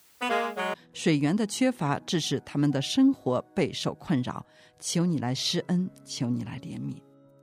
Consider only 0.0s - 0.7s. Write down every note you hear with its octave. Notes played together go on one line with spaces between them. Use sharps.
B3
G#3 A#3
F#3 G#3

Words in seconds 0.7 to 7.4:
水源的缺乏致使他们的生活备受困扰，求你来施恩，求你来怜悯，